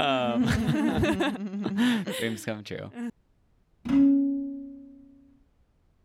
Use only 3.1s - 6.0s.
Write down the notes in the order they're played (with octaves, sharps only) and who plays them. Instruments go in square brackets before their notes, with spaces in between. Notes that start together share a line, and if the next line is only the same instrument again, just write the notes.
[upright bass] B3 C#4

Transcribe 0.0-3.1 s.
Um, dreams come true.